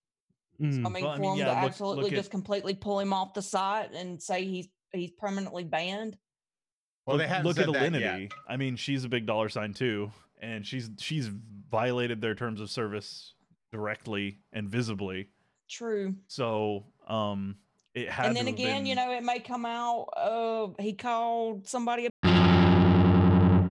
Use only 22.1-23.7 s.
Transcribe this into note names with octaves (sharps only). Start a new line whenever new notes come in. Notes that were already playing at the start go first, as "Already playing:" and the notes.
F#2 F3